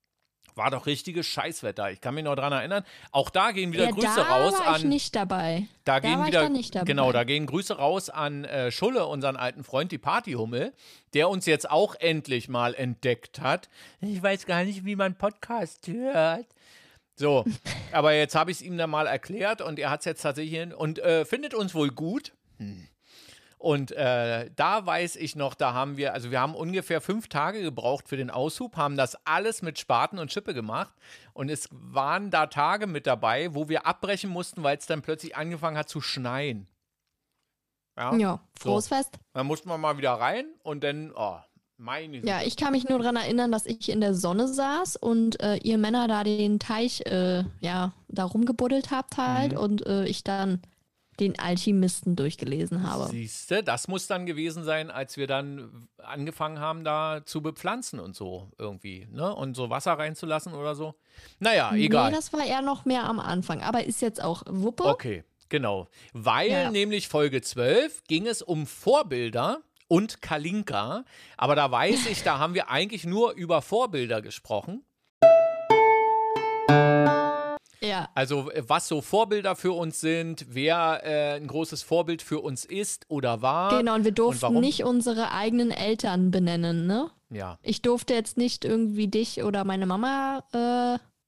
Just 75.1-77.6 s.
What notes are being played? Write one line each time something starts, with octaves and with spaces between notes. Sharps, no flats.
E5
A4
A4
D3
D4